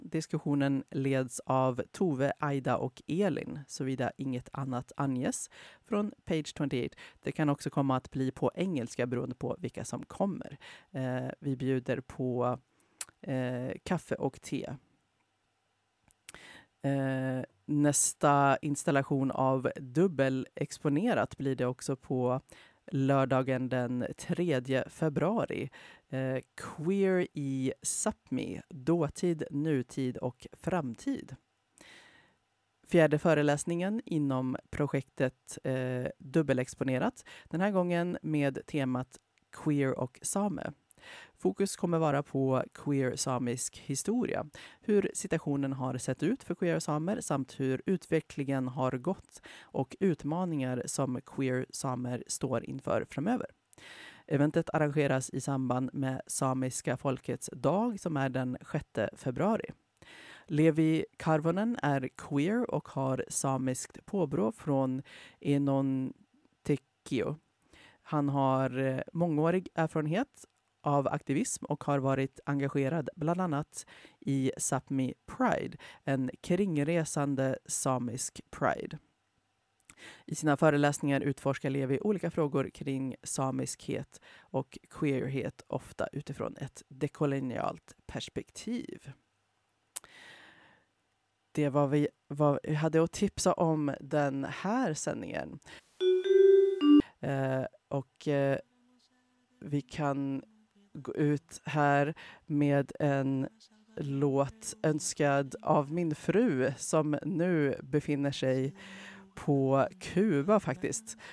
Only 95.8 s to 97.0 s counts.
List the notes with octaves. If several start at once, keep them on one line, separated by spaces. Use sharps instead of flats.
F#4
G4
D4